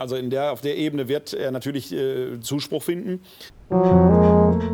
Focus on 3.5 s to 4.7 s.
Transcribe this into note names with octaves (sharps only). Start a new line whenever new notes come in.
F3 F#3
F2
G#3 A#3
A#3
A3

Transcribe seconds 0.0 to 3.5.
Also in der, auf der Ebene wird er natürlich äh, Zuspruch finden.